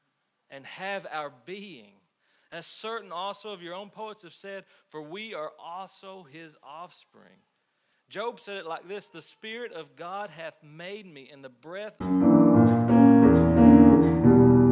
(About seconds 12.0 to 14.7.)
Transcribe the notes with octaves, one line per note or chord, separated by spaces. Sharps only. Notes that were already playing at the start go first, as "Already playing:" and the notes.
Already playing: F#2
E3 A#3 D4
A#2
A#3 C#4
E2
D3 A#3 C#4
E2
B2 G3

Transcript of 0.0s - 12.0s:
and have our being. As certain also of your own poets have said, For we are also his offspring. Job said it like this The Spirit of God hath made me, and the breath